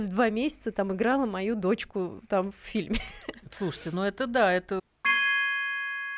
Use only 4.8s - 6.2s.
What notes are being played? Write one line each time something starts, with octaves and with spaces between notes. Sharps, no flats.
C#6 G#6 C7 D#7 G7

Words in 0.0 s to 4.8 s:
в два месяца, там играла мою дочку там в фильме. Слушайте, ну это да, это